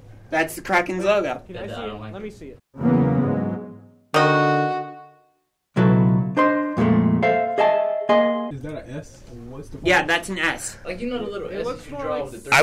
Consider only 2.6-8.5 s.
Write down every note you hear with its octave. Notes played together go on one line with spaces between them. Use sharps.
E2 C#3 E3 F#3 A#3 B3
G#2 F#3 G#3
D3 D#3 F#4 D#5
C#2 B2 F#3 E4 A4 B4
D4 C5 D#5 C6
F2 A#2 F3 G#3 A3
A4 C5 E5 F5
G#4 D#5 E5 G#5 A5
A#3 G#4 D#5 G#5 C6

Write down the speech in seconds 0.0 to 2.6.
That's the Kraken's logo. Can I see it? like Let me see it.